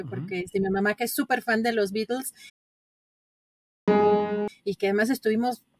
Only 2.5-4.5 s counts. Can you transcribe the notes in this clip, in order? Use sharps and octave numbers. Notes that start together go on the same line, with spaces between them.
G#3